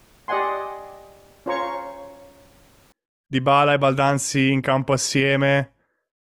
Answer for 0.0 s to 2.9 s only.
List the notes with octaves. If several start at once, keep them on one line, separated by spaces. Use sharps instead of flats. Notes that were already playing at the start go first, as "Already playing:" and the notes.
G4 D5 D#5 F#5 G#5 C6
C#4 F4 C5 C#5 A#5 C#6